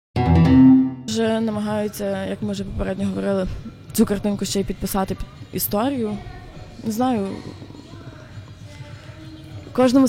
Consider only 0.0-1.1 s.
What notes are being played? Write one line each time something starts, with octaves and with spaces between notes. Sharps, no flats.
B2
E2
E3
C3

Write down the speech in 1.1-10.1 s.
же намагаються, як ми вже попередньо говорили, цю картинку ще й підписати під історію. Не знаю. Кожному